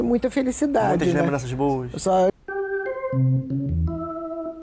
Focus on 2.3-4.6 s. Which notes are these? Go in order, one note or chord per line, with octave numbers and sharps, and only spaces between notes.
G4
C5
C3
C#3
E2
E4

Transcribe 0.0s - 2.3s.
muita felicidade. Muitas né? lembranças boas. Só